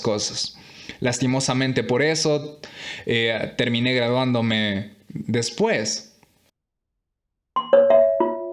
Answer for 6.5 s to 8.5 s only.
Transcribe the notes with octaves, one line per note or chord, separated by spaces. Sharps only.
C6
C#5
E5
F4